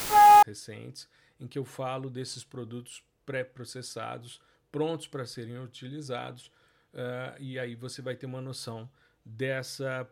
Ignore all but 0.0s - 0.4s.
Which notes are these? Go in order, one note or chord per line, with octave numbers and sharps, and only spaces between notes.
G#4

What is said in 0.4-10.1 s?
recentes, em que eu falo desses produtos pré-processados, prontos para serem utilizados uh, e aí você vai ter uma noção dessa